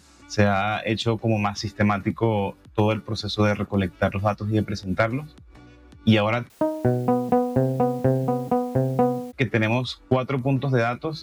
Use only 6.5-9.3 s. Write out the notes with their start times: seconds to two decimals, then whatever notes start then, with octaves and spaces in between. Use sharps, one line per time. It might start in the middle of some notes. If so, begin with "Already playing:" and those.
6.61 D#4
6.85 B2
7.08 B3
7.32 B3
7.56 C3
7.80 B3
8.04 C3
8.28 B3
8.51 B3
8.75 C3
8.99 B3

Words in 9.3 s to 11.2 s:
que tenemos cuatro puntos de datos